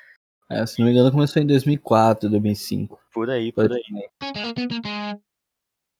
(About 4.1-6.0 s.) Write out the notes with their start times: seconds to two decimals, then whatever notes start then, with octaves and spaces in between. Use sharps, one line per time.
4.22 C#4
4.36 G#3
4.44 A#3
4.58 B3
4.71 A#3
4.85 G#3